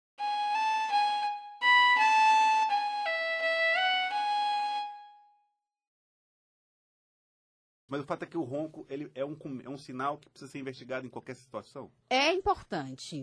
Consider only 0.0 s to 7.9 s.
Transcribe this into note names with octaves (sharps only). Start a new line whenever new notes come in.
G#5
A5
G#5
B5
A5
G#5
E5
E5
F#5
G#5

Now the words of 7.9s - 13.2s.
Mas o fato é que o ronco ele é, um, é um sinal que precisa ser investigado em qualquer situação. É importante.